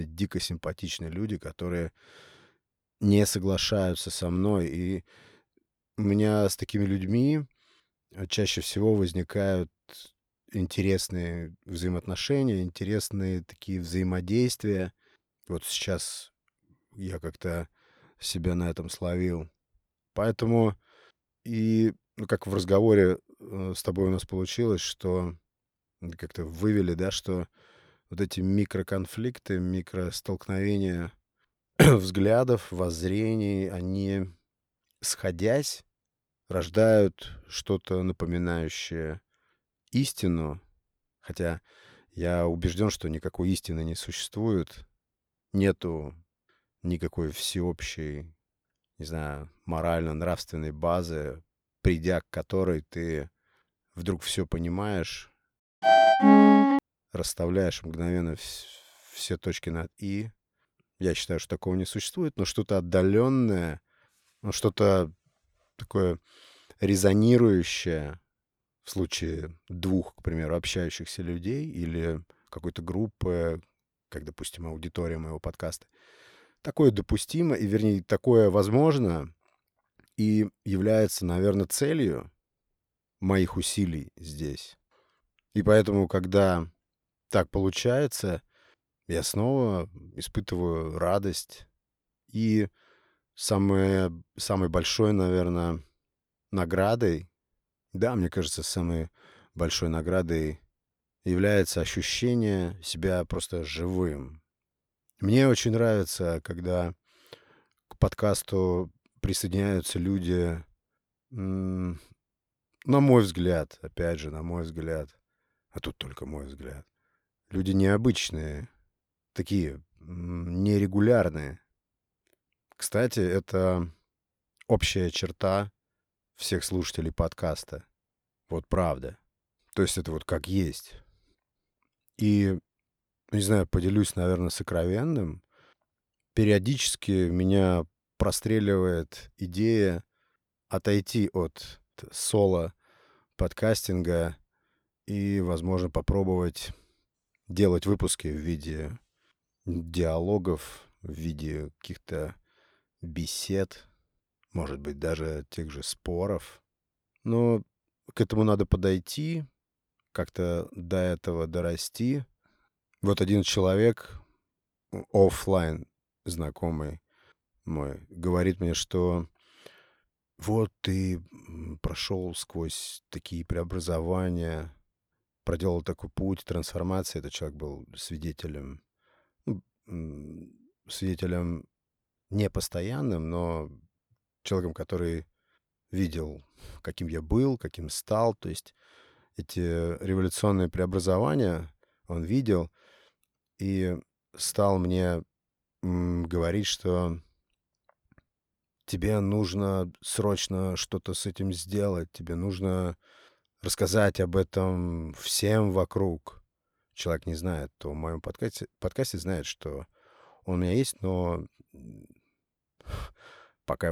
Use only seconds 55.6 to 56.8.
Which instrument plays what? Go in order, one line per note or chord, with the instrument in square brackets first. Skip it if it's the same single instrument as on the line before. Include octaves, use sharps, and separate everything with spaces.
[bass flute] E5 [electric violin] G5
[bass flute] G#3 [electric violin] C#4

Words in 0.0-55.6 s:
дико симпатичные люди, которые не соглашаются со мной. И у меня с такими людьми чаще всего возникают интересные взаимоотношения, интересные такие взаимодействия. Вот сейчас я как-то себя на этом словил. Поэтому и ну, как в разговоре э, с тобой у нас получилось, что как-то вывели, да, что вот эти микроконфликты, микростолкновения взглядов, воззрений, они, сходясь, рождают что-то напоминающее истину. Хотя Я убежден, что никакой истины не существует. Нету никакой всеобщей, не знаю, морально-нравственной базы, придя к которой ты вдруг все понимаешь,